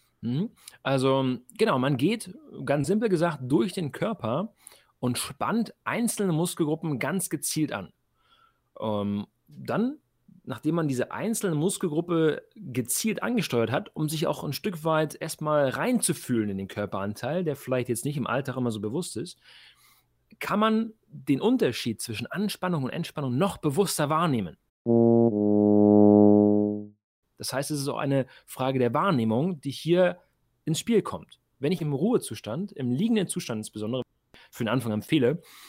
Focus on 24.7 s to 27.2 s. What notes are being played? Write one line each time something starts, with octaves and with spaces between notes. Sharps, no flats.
A#2
G#2